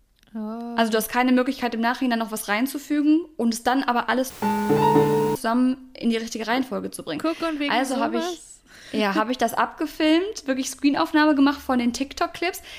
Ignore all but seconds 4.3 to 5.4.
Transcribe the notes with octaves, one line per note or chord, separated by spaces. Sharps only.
G#3 A5
D3
A5
A#5
D3